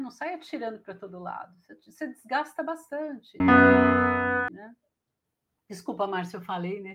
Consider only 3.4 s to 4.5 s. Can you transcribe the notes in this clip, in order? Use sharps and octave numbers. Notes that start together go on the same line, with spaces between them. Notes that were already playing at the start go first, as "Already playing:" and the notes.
Already playing: F#2
B3